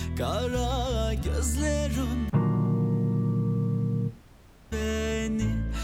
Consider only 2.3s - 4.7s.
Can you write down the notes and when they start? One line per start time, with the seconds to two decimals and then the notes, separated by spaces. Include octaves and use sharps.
2.34 A#2 D3 D#3 F3 F#3 A#3